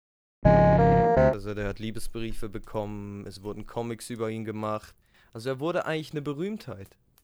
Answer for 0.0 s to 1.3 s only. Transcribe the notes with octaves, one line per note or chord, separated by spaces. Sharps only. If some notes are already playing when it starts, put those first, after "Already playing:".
G#1 C#3 F3 G#3
A#3
D2 C3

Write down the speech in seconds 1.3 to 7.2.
Also der hat Liebesbriefe bekommen, es wurden Comics über ihn gemacht. Also er wurde eigentlich eine Berühmtheit.